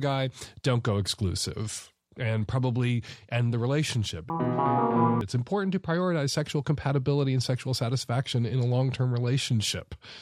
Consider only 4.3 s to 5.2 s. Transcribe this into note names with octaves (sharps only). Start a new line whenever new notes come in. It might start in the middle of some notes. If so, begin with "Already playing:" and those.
Already playing: E3
B2 D#4
C#3
B2
A#3
A#2
E3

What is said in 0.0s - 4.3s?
guy, don't go exclusive and probably end the relationship.